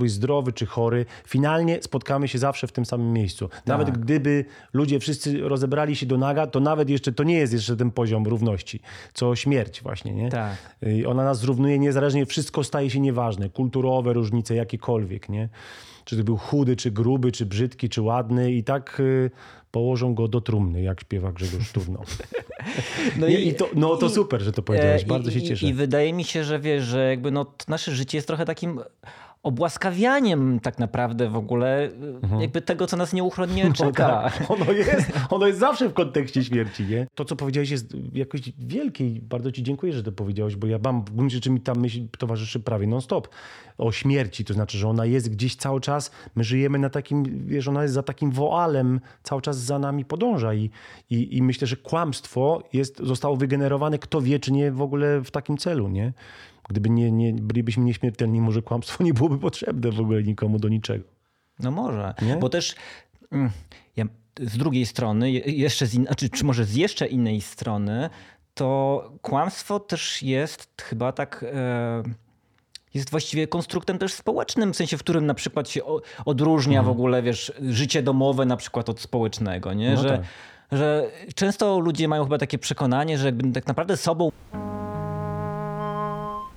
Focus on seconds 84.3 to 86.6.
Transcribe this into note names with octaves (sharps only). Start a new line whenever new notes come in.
G2 G3 G#3 B3
D#3
C6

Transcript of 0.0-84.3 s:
byłeś zdrowy, czy chory. Finalnie spotkamy się zawsze w tym samym miejscu. Nawet Tak. gdyby ludzie wszyscy rozebrali się do naga, to nawet jeszcze to nie jest jeszcze ten poziom równości, co śmierć właśnie, nie? Tak. I Ona nas zrównuje niezależnie, wszystko staje się nieważne. Kulturowe różnice, jakiekolwiek, nie? Czy to był chudy, czy gruby, czy brzydki, czy ładny i tak y, położą go do trumny, jak śpiewa Grzegorz Turno. No I, i to, no to i- super, że to powiedziałeś, bardzo i- się cieszę. I wydaje mi się, że wiesz, że jakby no, nasze życie jest trochę takim obłaskawianiem tak naprawdę w ogóle jakby tego, co nas nieuchronnie Mhm. No czeka. tak, ono jest, ono jest zawsze w kontekście śmierci, nie? To, co powiedziałeś jest jakoś wielkie i bardzo ci dziękuję, że to powiedziałeś, bo ja mam, w gruncie rzeczy mi ta myśl towarzyszy prawie non-stop o śmierci, to znaczy, że ona jest gdzieś cały czas, my żyjemy na takim, wiesz, ona jest za takim woalem, cały czas za nami podąża i, i, i myślę, że kłamstwo jest, zostało wygenerowane, kto wie, czy nie w ogóle w takim celu, nie? Gdyby nie, nie, bylibyśmy nieśmiertelni, może kłamstwo nie byłoby potrzebne w ogóle nikomu do niczego. No może, Nie? bo też mm, ja, z drugiej strony, je- jeszcze z in, czy, czy może z jeszcze innej strony, to kłamstwo też jest chyba tak... E, jest właściwie konstruktem też społecznym, w sensie, w którym na przykład się odróżnia w ogóle, wiesz, życie domowe na przykład od społecznego, nie? No że, tak. że często ludzie mają chyba takie przekonanie, że jakby tak naprawdę sobą